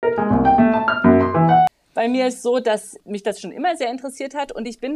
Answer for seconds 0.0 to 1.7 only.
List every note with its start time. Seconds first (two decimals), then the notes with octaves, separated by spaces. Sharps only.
0.03 A#4
0.18 G#3
0.30 C2
0.45 G5
0.58 A3
0.74 A5
0.88 F6
1.04 F#2
1.21 C6
1.34 E3
1.49 F#5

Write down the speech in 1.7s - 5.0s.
Bei mir ist so, dass mich das schon immer sehr interessiert hat und ich bin